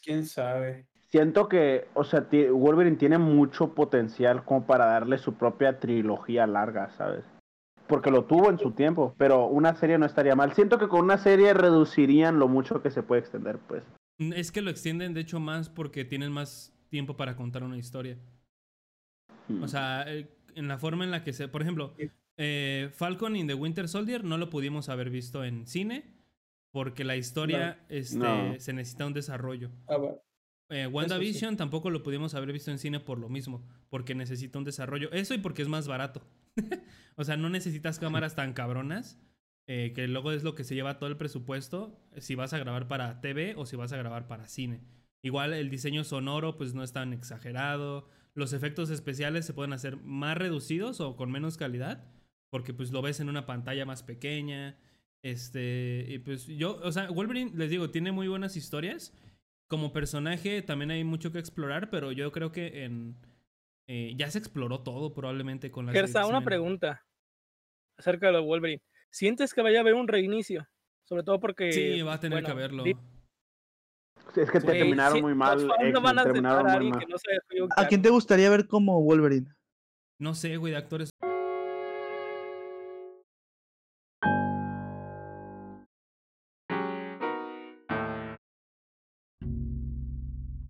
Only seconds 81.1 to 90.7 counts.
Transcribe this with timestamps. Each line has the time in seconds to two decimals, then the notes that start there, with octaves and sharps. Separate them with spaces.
81.23 F#4 G#4 C#5 F5
84.22 G1 G#5 G6
86.70 F#3 G#3 C#4 G4
87.20 B3 D#4 F#4 A#4 B4
87.89 D#2 A2
89.42 F#1 C2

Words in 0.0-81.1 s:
quién sabe. Siento que, o sea, Wolverine tiene mucho potencial como para darle su propia trilogía larga, ¿sabes? Porque lo tuvo en su tiempo, pero una serie no estaría mal. Siento que con una serie reducirían lo mucho que se puede extender, pues. Es que lo extienden de hecho más porque tienen más tiempo para contar una historia. Mm. O sea, eh, en la forma en la que se... Por ejemplo, eh, Falcon in the Winter Soldier no lo pudimos haber visto en cine porque la historia este, No. se necesita un desarrollo. Ah, bueno. Eh, WandaVision tampoco lo pudimos haber visto en cine por lo mismo, porque necesita un desarrollo. Eso y porque es más barato. o sea, no necesitas cámaras tan cabronas, eh, que luego es lo que se lleva todo el presupuesto, si vas a grabar para TV o si vas a grabar para cine. Igual el diseño sonoro pues no es tan exagerado, los efectos especiales se pueden hacer más reducidos o con menos calidad, porque pues lo ves en una pantalla más pequeña. Este, y pues yo, o sea, Wolverine, les digo, tiene muy buenas historias como personaje también hay mucho que explorar, pero yo creo que en eh, ya se exploró todo probablemente con la Gersa, una pregunta acerca de Wolverine. ¿Sientes que vaya a haber un reinicio? Sobre todo porque. Sí, va a tener bueno, que haberlo. Es que te terminaron sí, muy mal. fans no van a terminaron mal. no ¿A quién te gustaría ver como Wolverine? No sé, güey, de actores